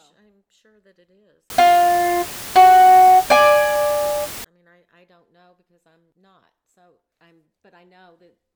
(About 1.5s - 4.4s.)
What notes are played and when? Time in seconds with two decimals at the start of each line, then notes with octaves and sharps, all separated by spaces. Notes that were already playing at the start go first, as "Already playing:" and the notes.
1.58 F4
2.56 F#4
3.30 D5 G#5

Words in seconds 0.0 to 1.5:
sh- I'm sure that it is.